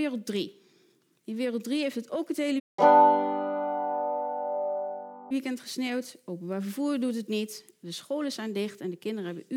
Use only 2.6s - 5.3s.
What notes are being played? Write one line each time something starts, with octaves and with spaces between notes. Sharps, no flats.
G3 B3 D4